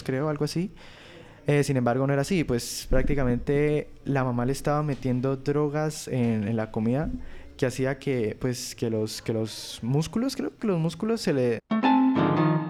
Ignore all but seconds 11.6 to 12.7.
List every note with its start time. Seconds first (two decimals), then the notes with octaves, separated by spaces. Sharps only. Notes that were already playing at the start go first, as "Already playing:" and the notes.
11.71 A3
11.83 C4 G#5 A5
12.15 G#2 D3 D#3 F3 G#3
12.37 D#3 F3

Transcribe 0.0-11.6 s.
creo, algo así. Sin embargo, no era así, pues prácticamente la mamá le estaba metiendo drogas en, en la comida que hacía que, pues, que los, que los músculos, creo que los músculos se le